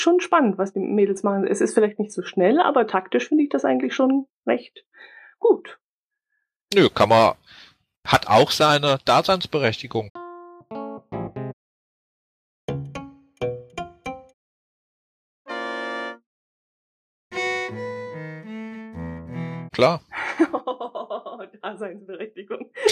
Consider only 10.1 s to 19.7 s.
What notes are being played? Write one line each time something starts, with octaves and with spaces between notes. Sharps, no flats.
F4
A3 C#4
A1 F3 G3 E4 G#4
C3 G#3
C#2
C#4
B2
F4
C4
A#3 C#4 E4 F4 C5 D5
F#4 B4
A2 B4
D#3
A3
E2
B2 E3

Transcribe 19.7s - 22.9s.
klar. Daseinsberechtigung.